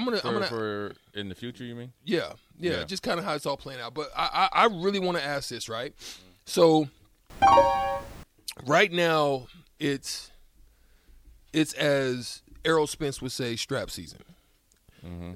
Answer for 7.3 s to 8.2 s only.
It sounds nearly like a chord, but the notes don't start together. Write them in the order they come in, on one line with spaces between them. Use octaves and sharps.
G5 C#6 A#5 C#5